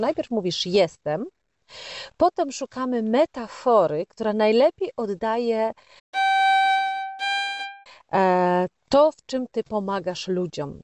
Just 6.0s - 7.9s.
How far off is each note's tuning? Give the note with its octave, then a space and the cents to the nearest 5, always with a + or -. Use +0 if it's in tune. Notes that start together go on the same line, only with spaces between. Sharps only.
G5 -25
G5 +25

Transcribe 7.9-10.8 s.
e, to, w czym ty pomagasz ludziom.